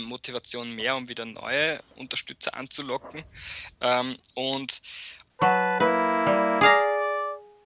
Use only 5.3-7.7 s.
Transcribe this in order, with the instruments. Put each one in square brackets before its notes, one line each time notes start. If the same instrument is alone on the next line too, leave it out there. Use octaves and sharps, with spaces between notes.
[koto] F#3 [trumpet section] B4 A5
[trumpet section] A#3 E4 [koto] B4
[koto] G3
[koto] G#4 F5 A#5 [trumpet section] D5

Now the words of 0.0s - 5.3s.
Motivation mehr, um wieder neue Unterstützer anzulocken. Ähm, und,